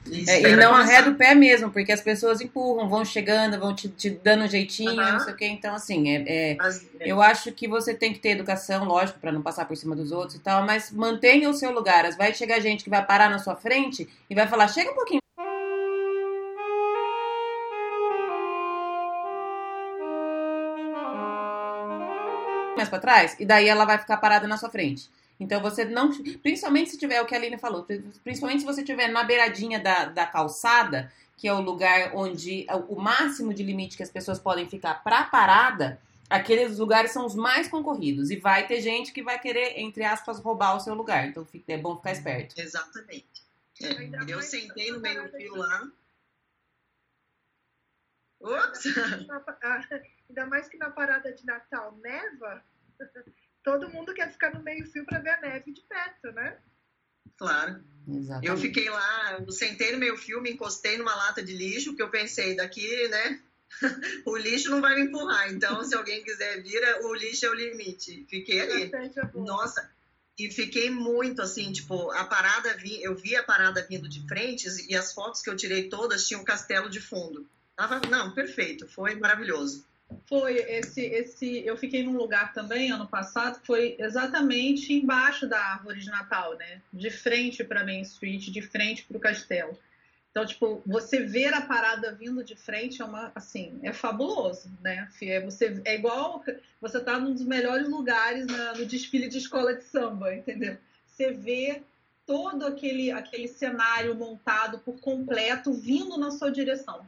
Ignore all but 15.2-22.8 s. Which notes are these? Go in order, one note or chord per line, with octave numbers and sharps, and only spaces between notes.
F4
G4
G#4
A#4
G#4
G#4
G4
F4
G4
D#4
D#4
D4
C4
G#3
D#4
F4
G4
G#4
A#4
G4